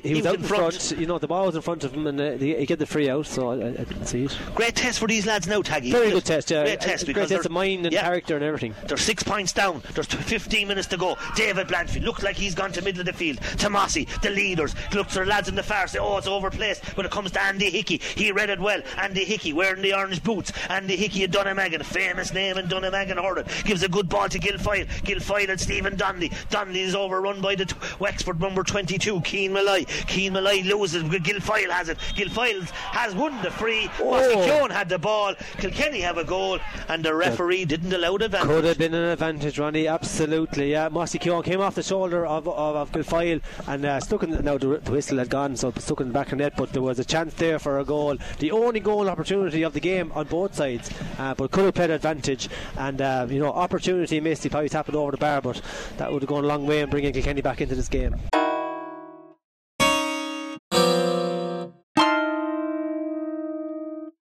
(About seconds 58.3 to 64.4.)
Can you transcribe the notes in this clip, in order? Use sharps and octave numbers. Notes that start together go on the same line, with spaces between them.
D#3 D#4 E4 F#4
C#4 D#4 C#5
F3 F#3 B3 C4 G4
D#4 E4 D#5 A5 C6 F6